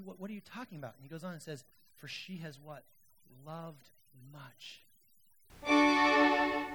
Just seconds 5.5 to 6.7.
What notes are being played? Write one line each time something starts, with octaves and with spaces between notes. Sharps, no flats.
D4 F#4 A4 D6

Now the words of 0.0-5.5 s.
What, what are you talking about? And he goes on and says, For she has what? Loved much.